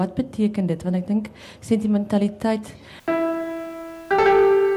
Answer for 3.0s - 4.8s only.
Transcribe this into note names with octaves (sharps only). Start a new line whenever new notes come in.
E4
G4
A4
G4